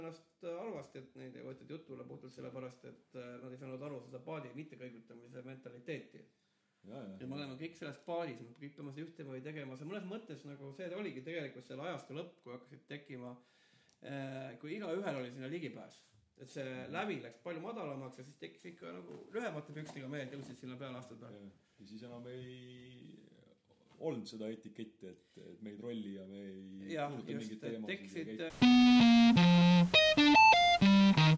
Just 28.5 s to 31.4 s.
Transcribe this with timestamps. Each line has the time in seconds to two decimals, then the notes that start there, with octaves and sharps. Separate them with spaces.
28.62 B3
29.01 A#3
29.36 F3
29.95 D#5
30.18 D4
30.35 A5
30.53 F5
30.82 G3
31.17 D#3